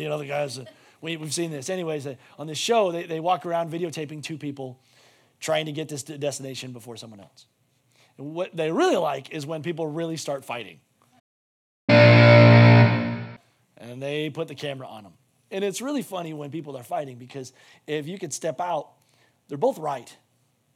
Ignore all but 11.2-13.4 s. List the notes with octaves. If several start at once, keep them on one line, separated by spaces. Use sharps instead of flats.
A#2 D4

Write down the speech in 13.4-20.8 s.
and they put the camera on them. And it's really funny when people are fighting because if you could step out, they're both right